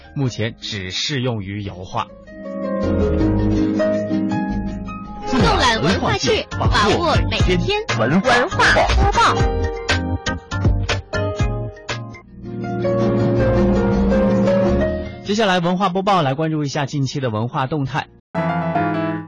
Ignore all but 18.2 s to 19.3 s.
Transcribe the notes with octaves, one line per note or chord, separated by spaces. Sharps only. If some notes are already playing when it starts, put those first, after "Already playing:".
F2 E3 E5
F5
E5
G#2 E3 F4
E4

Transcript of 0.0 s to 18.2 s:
目前只适用于油画。纵览文化志，把握每天文化播报。接下来文化播报来关注一下近期的文化动态。